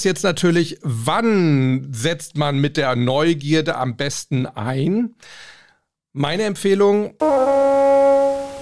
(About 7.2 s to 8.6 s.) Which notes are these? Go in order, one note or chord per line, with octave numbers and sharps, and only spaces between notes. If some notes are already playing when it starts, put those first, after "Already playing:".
D#4
C#4
C4
C#4